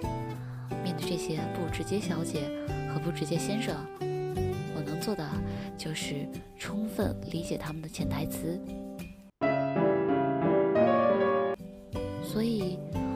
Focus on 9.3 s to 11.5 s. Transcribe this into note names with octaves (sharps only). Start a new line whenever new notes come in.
C#3 E5
E3 G3
C#3
E3 G3
A#2 D#5
C#5
D5
G3
C#5